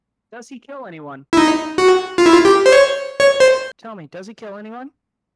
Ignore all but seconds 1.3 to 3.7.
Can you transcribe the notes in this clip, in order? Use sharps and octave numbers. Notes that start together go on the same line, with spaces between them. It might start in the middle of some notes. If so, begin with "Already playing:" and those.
E4
D#4
F#4
F4
E4
F4
G4
C5
C#5
C#5
C5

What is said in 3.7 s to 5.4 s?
Tell me, does he kill anyone?